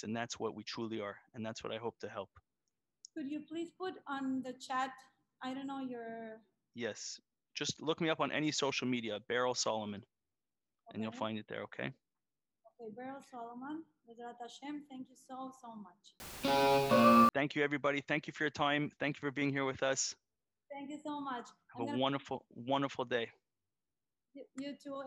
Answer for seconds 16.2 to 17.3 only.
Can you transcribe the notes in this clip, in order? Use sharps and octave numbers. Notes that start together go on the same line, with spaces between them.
C#4 G#4
A#2 C5 D5 C#6
D6